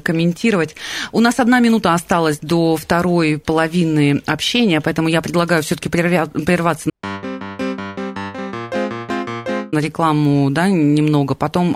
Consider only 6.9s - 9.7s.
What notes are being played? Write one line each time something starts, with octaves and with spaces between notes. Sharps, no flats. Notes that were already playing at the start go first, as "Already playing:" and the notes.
G2
G3 C4
G2
G3 C4
G2
G3 C4
G2
G3 C4
A#2
G#3 C4 F4 C5
A#2
G#3 C4 F4 C5
A#2
G#3 C4 F4 C5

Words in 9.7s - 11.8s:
на рекламу да, немного. Потом